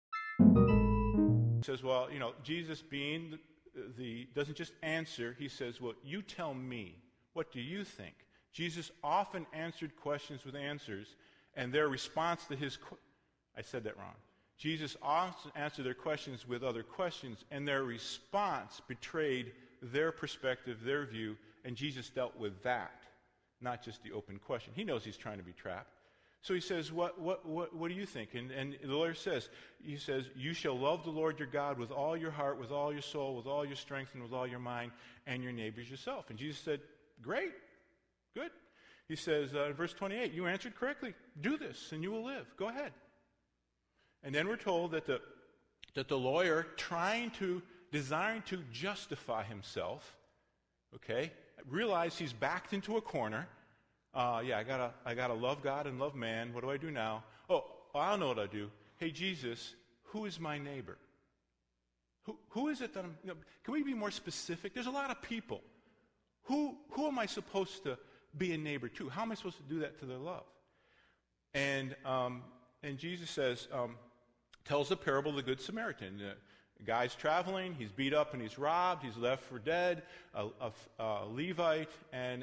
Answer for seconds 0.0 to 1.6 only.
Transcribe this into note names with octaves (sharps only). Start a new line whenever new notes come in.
E6 A6 C7
G2 F3 F#3 G#3 A3 B3
D#2 B2 G3 F#4 A#4 D#6
G#1 A2 G#3 A4 B5 E7
G#3 D#4
A#2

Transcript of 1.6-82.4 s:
says, well, you know, Jesus being the, the doesn't just answer, he says, well, you tell me. What do you think? Jesus often answered questions with answers, and their response to his I said that wrong. Jesus often answered their questions with other questions, and their response betrayed their perspective, their view, and Jesus dealt with that, not just the open question. He knows he's trying to be trapped. So he says, What, what, what, what do you think? And, and the lawyer says, He says, You shall love the Lord your God with all your heart, with all your soul, with all your strength, and with all your mind, and your neighbors yourself. And Jesus said, Great. Good. He says uh, verse 28, You answered correctly. Do this and you will live. Go ahead. And then we're told that the, that the lawyer, trying to, desiring to justify himself, okay, realized he's backed into a corner. Uh, yeah, I gotta, I gotta love God and love man. What do I do now? Oh, I don't know what I do. Hey, Jesus, who is my neighbor? Who, who is it that I'm, you know, can we be more specific? There's a lot of people. Who, who am I supposed to be a neighbor to? How am I supposed to do that to their love? And, um, and Jesus says, um, tells the parable of the Good Samaritan. The guy's traveling, he's beat up and he's robbed, he's left for dead. A, a, a Levite and